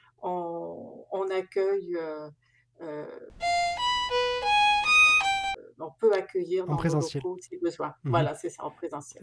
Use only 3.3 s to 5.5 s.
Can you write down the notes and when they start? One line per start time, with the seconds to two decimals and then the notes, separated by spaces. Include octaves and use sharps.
3.42 F5
3.79 B5
4.11 B4
4.44 G#5
4.86 D#6
5.23 G5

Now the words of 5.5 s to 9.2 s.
on peut accueillir En dans présentiel. locaux ses besoins. Voilà, c'est ça, en présentiel.